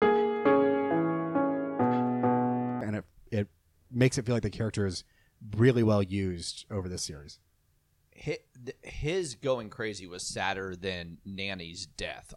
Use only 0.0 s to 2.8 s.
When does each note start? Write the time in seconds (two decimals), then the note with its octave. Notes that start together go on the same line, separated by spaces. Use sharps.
0.02 A#3 G#4
0.45 C#4 G#4
0.91 E3
1.35 C#4
1.79 B2
2.23 B2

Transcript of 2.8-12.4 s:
and it it makes it feel like the character is really well used over this series. Hi- his going crazy was sadder than Nanny's death,